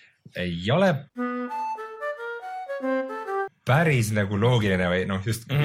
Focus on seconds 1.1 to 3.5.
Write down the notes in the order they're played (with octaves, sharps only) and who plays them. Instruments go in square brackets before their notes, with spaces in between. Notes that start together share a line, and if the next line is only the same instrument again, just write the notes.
[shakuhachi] B3
A5
A4
D5
A#4
F#5
C#5
C4
A4
G4